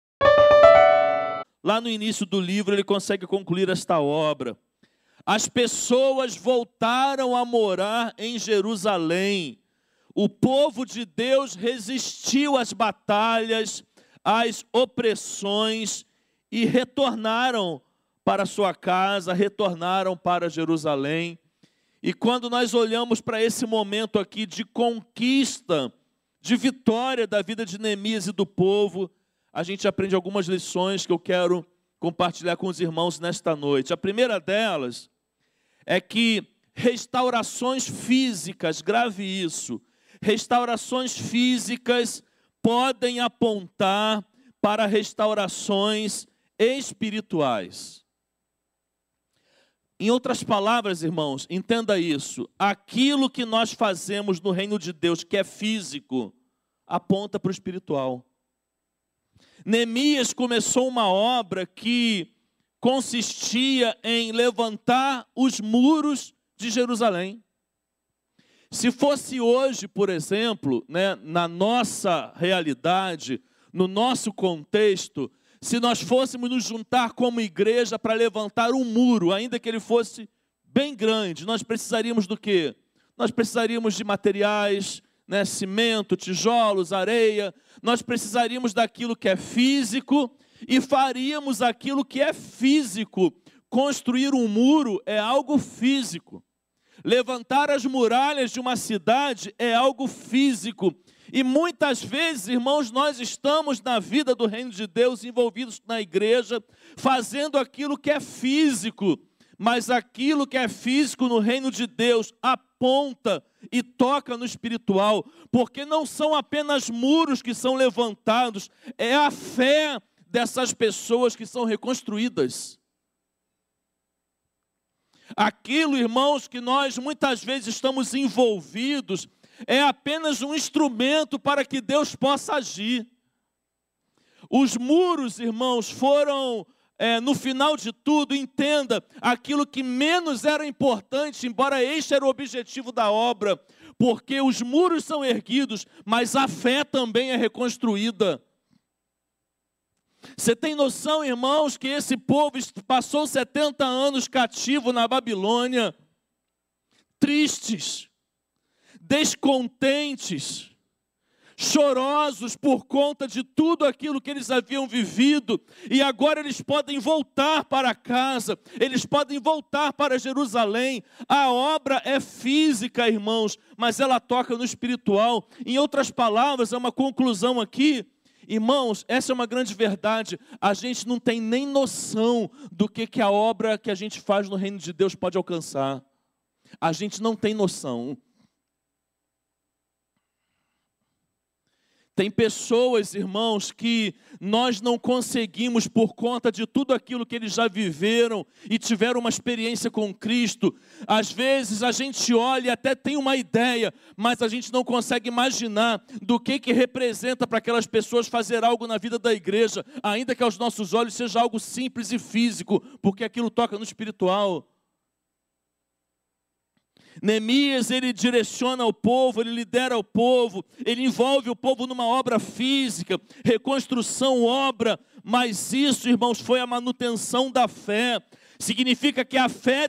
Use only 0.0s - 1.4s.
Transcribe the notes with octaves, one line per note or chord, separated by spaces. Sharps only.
C#5
D5
D5
D5
E5
F#5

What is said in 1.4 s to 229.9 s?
Lá no início do livro, ele consegue concluir esta obra. As pessoas voltaram a morar em Jerusalém. O povo de Deus resistiu às batalhas, às opressões e retornaram para sua casa, retornaram para Jerusalém. E quando nós olhamos para esse momento aqui de conquista, de vitória da vida de Neemias e do povo, a gente aprende algumas lições que eu quero compartilhar com os irmãos nesta noite. A primeira delas é que restaurações físicas, grave isso, restaurações físicas podem apontar para restaurações espirituais. Em outras palavras, irmãos, entenda isso: aquilo que nós fazemos no reino de Deus, que é físico, aponta para o espiritual. Neemias começou uma obra que consistia em levantar os muros de Jerusalém. Se fosse hoje, por exemplo, né, na nossa realidade, no nosso contexto, se nós fôssemos nos juntar como igreja para levantar um muro, ainda que ele fosse bem grande, nós precisaríamos do quê? Nós precisaríamos de materiais, né, cimento, tijolos, areia, nós precisaríamos daquilo que é físico e faríamos aquilo que é físico. Construir um muro é algo físico. Levantar as muralhas de uma cidade é algo físico. E muitas vezes, irmãos, nós estamos na vida do reino de Deus, envolvidos na igreja, fazendo aquilo que é físico, mas aquilo que é físico no reino de Deus aponta e toca no espiritual, porque não são apenas muros que são levantados, é a fé dessas pessoas que são reconstruídas. Aquilo, irmãos, que nós muitas vezes estamos envolvidos, é apenas um instrumento para que Deus possa agir. Os muros, irmãos, foram, é, no final de tudo, entenda, aquilo que menos era importante, embora este era o objetivo da obra, porque os muros são erguidos, mas a fé também é reconstruída. Você tem noção, irmãos, que esse povo passou 70 anos cativo na Babilônia, tristes, descontentes, chorosos por conta de tudo aquilo que eles haviam vivido, e agora eles podem voltar para casa, eles podem voltar para Jerusalém. A obra é física, irmãos, mas ela toca no espiritual. Em outras palavras, é uma conclusão aqui. Irmãos, essa é uma grande verdade. A gente não tem nem noção do que, que a obra que a gente faz no reino de Deus pode alcançar. A gente não tem noção. Tem pessoas, irmãos, que nós não conseguimos por conta de tudo aquilo que eles já viveram e tiveram uma experiência com Cristo. Às vezes a gente olha e até tem uma ideia, mas a gente não consegue imaginar do que que representa para aquelas pessoas fazer algo na vida da igreja, ainda que aos nossos olhos seja algo simples e físico, porque aquilo toca no espiritual. Neemias, ele direciona o povo, ele lidera o povo, ele envolve o povo numa obra física, reconstrução, obra, mas isso, irmãos, foi a manutenção da fé. Significa que a fé